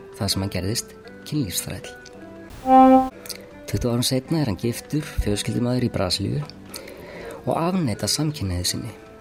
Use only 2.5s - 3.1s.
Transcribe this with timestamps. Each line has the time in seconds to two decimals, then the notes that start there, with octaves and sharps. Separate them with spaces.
2.65 C4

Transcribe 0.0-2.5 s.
það sem hann gerðist kynlífsþræll.